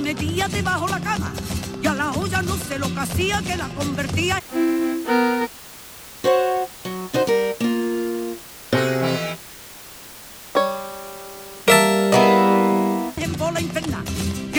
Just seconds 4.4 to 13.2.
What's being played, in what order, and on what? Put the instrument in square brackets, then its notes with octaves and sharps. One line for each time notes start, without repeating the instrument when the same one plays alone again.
[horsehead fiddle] C4 E4
B3 A#4
[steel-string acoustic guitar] F#4 C5 C#5 F#5
F#3
D3 D#4 F#4 C5
G3 A#4
A#3 F4
[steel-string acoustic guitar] C3 [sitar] F#4 G#4 A4
[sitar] F2 E3 E4
[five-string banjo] G3 C#5
[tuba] G3 [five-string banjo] A#3 [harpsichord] A#4 E5 A5
[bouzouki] A#3 B3 E4 [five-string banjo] G#4 D#5